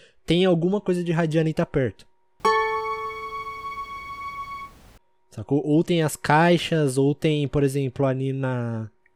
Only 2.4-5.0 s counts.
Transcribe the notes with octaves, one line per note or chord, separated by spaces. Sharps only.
A4 C#6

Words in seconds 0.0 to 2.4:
tem alguma coisa de Radianita perto.